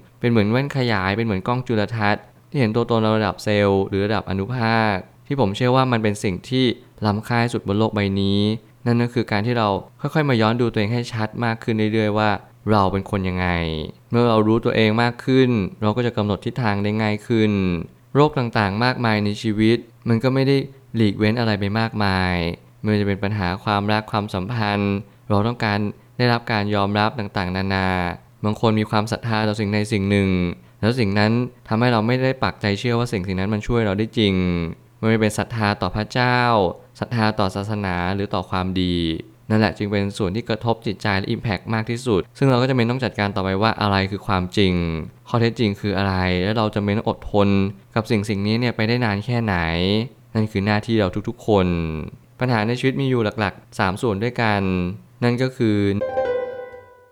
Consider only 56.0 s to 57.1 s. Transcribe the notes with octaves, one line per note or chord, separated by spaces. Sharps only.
C5
G5
C5
B4